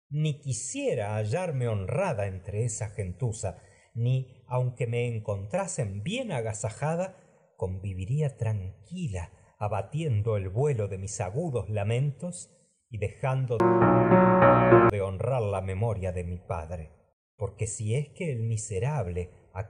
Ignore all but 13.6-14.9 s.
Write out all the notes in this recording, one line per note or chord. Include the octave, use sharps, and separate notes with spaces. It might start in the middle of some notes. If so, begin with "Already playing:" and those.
Already playing: A#2 F#3
B1
F#3
B1
A#2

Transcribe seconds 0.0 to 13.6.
Ni quisiera hallarme honrada entre esa gentuza, ni, aunque me encontrasen bien agasajada, conviviría tranquila, abatiendo el vuelo de mis agudos lamentos y dejando